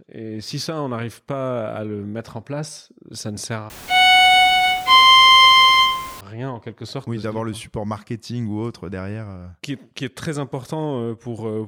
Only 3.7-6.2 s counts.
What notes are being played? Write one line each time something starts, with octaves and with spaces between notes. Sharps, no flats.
F#5
C6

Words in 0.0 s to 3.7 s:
Et si ça on n'arrive pas à le mettre en place, ça ne sert à